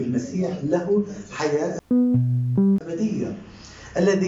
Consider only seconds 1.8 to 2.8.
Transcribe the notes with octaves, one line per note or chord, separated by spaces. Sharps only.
B3
B2
G3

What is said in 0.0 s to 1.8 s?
بالمسيح له حياة